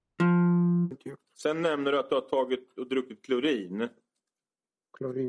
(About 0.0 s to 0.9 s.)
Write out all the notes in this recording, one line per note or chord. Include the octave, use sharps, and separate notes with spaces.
F3